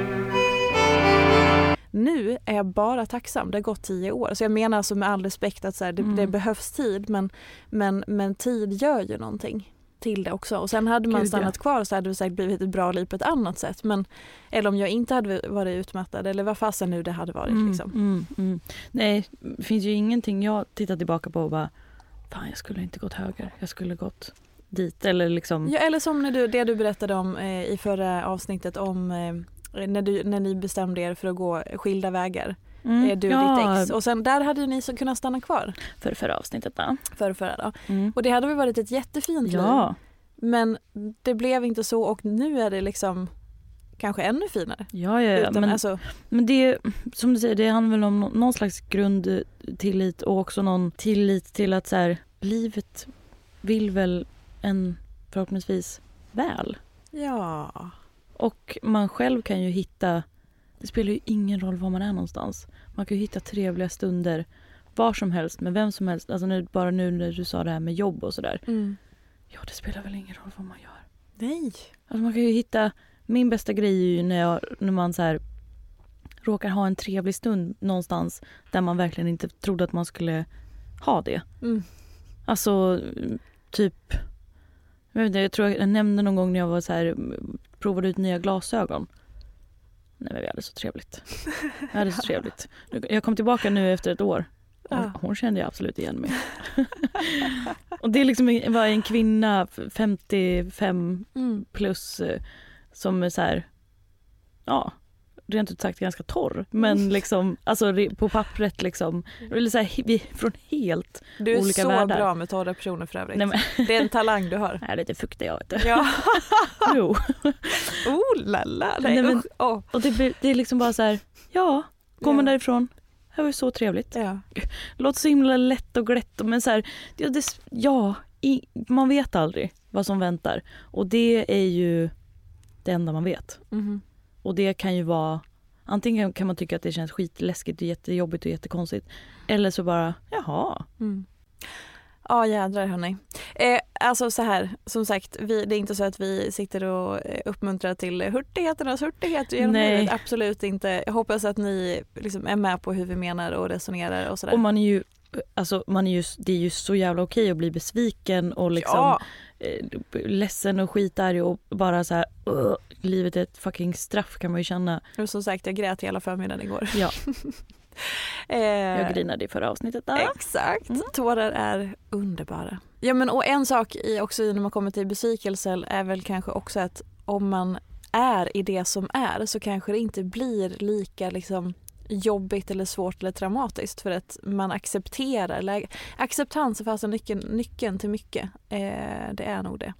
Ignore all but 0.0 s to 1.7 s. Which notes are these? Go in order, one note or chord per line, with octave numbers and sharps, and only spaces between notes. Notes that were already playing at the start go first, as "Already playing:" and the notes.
Already playing: B2 G3
B4
F2 D3 G3 A4
G4
A4